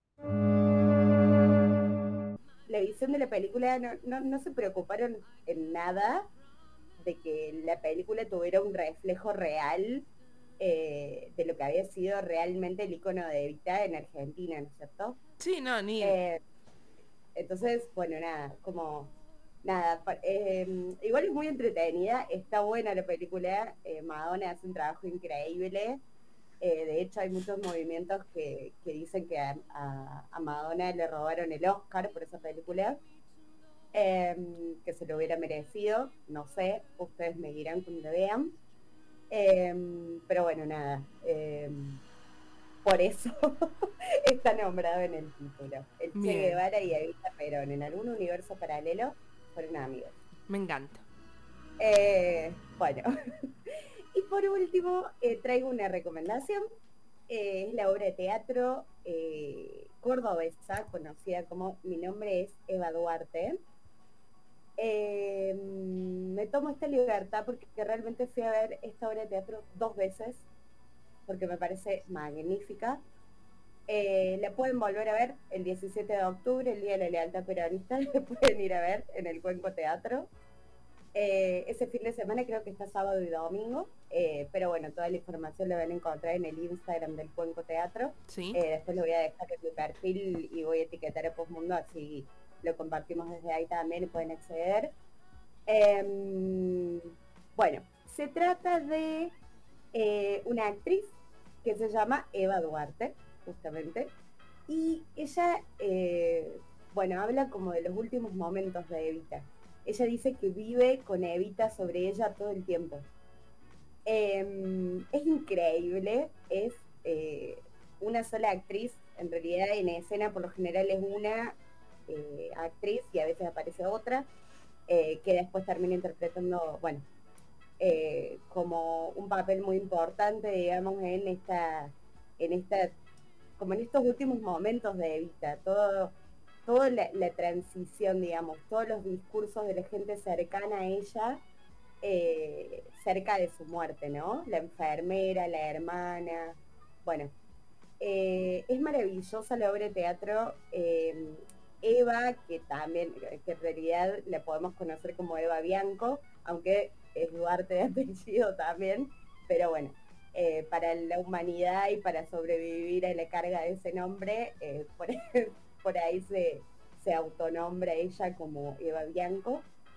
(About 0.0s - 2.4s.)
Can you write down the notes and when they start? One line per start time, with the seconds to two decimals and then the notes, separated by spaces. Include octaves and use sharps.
0.22 G#2 D4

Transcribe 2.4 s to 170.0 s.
la visión de la película no, no, no se preocuparon en nada de que la película tuviera un reflejo real eh, de lo que había sido realmente el icono de Evita en Argentina, ¿no es cierto? Sí, no, ni... Eh, entonces, bueno, nada, como nada, eh, igual es muy entretenida, está buena la película, eh, Madonna hace un trabajo increíble, de hecho hay muchos movimientos que, que dicen que a, a- a Madonna le robaron el Oscar por esa película, eh, que se lo hubiera merecido, no sé, ustedes me dirán cuando lo vean, Eh, pero bueno, nada, eh, por eso está nombrado en el título. El Che. Guevara y Evita Perón, en algún universo paralelo, fueron amigos. Me encanta. Eh, bueno, y por último, eh, traigo una recomendación. Eh, es la obra de teatro cordobesa, conocida como Mi nombre es Eva Duarte. Eh, me tomo esta libertad porque realmente fui a ver esta obra de teatro dos veces, porque me parece magnífica. Eh, la pueden volver a ver el 17 de octubre, el Día de la Lealtad Peronista, la pueden ir a ver en el Cuenco Teatro. Eh, ese fin de semana creo que está sábado y domingo, eh, pero bueno, toda la información la van a encontrar en el Instagram del Cuenco Teatro. Sí. Después lo voy a dejar en mi perfil y voy a etiquetar a Postmundo, así lo compartimos desde ahí también y pueden acceder. Em, bueno, se trata de eh, una actriz que se llama Eva Duarte, justamente, y ella, eh, bueno, habla como de los últimos momentos de Evita. Ella dice que vive con Evita sobre ella todo el tiempo. Em, es increíble, es eh, una sola actriz, en realidad en escena por lo general es una eh, actriz y a veces aparece otra, eh, que después termina interpretando, bueno, eh, como un papel muy importante, digamos, en esta, en esta, como en estos últimos momentos de Evita, todo, toda la, transición, digamos, todos los discursos de la gente cercana a ella, cerca de su muerte, ¿no? La enfermera, la hermana, bueno, es maravillosa la obra de teatro. Eva, que también, que en realidad la podemos conocer como Eva Bianco, aunque es Duarte de apellido también, pero bueno, eh, para la humanidad y para sobrevivir a la carga de ese nombre, eh, por, por ahí se, se autonombra ella como Eva Bianco.